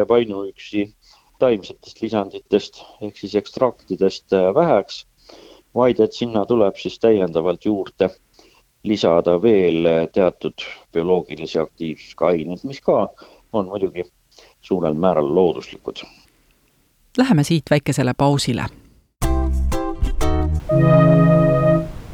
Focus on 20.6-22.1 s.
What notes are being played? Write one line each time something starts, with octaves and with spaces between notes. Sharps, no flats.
C#3 E3 D#5